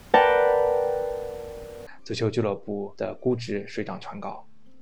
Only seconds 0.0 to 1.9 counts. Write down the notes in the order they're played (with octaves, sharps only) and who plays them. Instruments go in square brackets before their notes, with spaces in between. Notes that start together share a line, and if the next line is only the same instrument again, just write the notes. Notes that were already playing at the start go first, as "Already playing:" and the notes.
[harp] A#4 B4 D5 F#5 G5 A5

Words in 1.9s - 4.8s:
足球俱乐部的估值水涨船高。